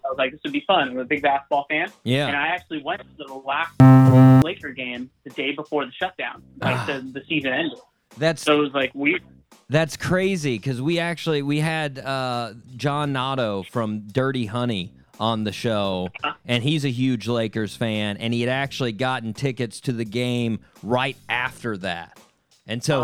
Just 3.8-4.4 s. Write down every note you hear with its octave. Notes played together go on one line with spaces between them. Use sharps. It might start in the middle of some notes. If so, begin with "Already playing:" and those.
Already playing: C3
C3